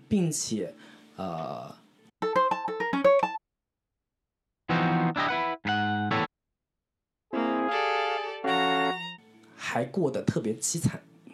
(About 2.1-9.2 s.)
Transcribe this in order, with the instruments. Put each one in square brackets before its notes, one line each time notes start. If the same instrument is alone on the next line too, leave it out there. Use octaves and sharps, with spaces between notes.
[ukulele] A4
C5
A5
A4
A#4
C#4
C#5
A5
[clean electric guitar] E3 F3 B3 C4 D#4 F#4
D4 E4 G4 D#5
E4 B4 F#5
G#2 B4 F#5
E2 A2 D3 E4 A4 C#5
[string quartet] A#3 [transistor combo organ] C4 E4 [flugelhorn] G#4
[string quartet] G4 A4 D5 [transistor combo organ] F5
[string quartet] F3 A#5 [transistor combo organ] C#4 A4 F5 [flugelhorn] F#4